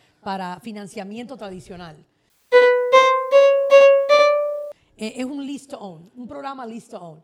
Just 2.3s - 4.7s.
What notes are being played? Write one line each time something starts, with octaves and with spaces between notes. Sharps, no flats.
B4
C5
C#5
C#5
D5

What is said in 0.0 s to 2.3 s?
para financiamiento tradicional.